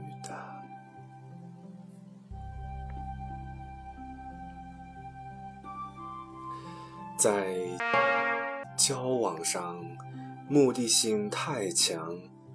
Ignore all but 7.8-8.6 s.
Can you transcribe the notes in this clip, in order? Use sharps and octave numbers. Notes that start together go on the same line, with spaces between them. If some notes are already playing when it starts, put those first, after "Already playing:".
Already playing: A#3
C#4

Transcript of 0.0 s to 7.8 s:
的。在